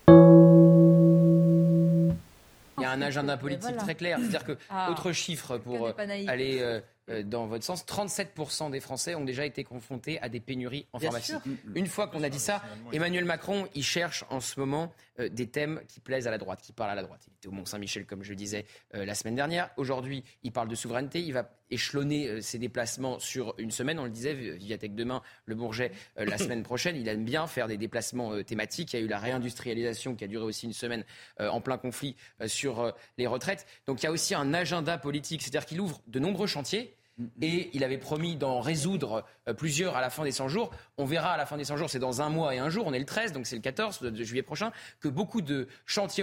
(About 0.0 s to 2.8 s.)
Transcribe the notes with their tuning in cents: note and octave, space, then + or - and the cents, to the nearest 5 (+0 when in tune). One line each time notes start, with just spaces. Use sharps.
E3 +25 E4 +0 C#5 +0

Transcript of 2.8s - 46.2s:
Il y a un agenda politique très clair. C'est-à-dire que, ah. autre chiffre pour aller euh, euh, dans votre sens, 37% des Français ont déjà été confrontés à des pénuries en pharmacie. Une fois qu'on a dit ça, Emmanuel Macron, il cherche en ce moment euh, des thèmes qui plaisent à la droite, qui parlent à la droite. Il était au Mont-Saint-Michel, comme je le disais euh, la semaine dernière. Aujourd'hui, il parle de souveraineté. Il va échelonner ses déplacements sur une semaine. On le disait, Viviatek demain, Le Bourget la semaine prochaine. Il aime bien faire des déplacements thématiques. Il y a eu la réindustrialisation qui a duré aussi une semaine en plein conflit sur les retraites. Donc il y a aussi un agenda politique, c'est-à-dire qu'il ouvre de nombreux chantiers et il avait promis d'en résoudre euh, plusieurs à la fin des 100 jours. On verra à la fin des 100 jours, c'est dans un mois et un jour, on est le 13, donc c'est le 14 de juillet prochain, que beaucoup de chantiers